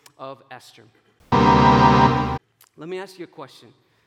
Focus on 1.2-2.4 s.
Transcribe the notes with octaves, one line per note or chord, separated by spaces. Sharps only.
D2 C3 G3 A#3 B3